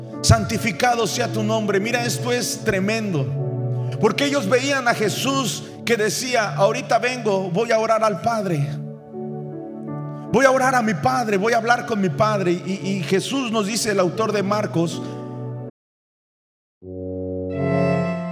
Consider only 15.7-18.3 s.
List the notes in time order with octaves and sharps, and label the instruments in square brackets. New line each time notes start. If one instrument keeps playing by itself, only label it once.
[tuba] F#2
[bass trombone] C#3 [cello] F3 E5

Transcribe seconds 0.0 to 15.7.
santificado sea tu nombre. Mira, esto es tremendo. Porque ellos veían a Jesús que decía, ahorita vengo, voy a orar al Padre. Voy a orar a mi Padre, voy a hablar con mi Padre. Y, y Jesús nos dice, el autor de Marcos,